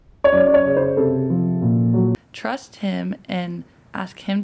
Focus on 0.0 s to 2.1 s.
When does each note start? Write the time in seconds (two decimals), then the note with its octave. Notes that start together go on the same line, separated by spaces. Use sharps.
0.24 C#5
0.32 F#2 D5
0.47 D5
0.54 C#5
0.65 C#3
0.76 C5
0.97 C3 A4
1.30 F3
1.62 A#2
1.94 F#3